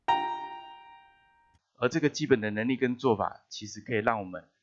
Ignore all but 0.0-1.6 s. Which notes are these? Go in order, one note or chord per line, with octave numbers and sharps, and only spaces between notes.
G5 A#5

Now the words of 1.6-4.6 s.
而这个基本的能力跟做法，其实可以让我们